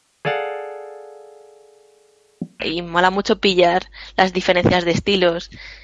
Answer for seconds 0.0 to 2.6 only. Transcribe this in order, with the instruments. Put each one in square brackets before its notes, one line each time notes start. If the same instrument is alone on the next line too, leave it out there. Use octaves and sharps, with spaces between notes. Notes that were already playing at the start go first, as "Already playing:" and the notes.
[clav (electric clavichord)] G#4 A4 D5 F5 F#5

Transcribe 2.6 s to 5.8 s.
Y mola mucho pillar las diferencias de estilos